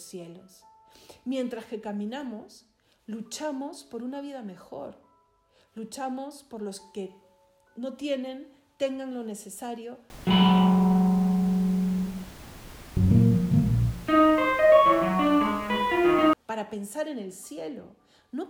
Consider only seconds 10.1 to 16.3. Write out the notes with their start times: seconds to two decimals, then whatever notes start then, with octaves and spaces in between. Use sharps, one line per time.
10.27 F#3 G#3 B5
12.96 F#2 C#3 F#3
13.10 A#2 E3 F#3 A#3
13.32 F3
13.51 C3 D#3 G#3 A#3
13.63 A#1
14.08 D#4
14.38 C5
14.59 D#5
14.72 C#5
14.86 E3
15.02 F#3
15.19 D4
15.41 G#3
15.70 B4
15.91 F4
16.05 D#3
16.18 D#4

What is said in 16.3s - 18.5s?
para pensar en el cielo, no